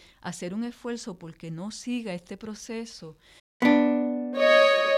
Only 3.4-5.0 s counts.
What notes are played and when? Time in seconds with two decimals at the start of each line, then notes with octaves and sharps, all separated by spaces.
3.62 B3 D4
4.37 C#5 D#5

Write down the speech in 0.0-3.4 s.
hacer un esfuerzo porque no siga este proceso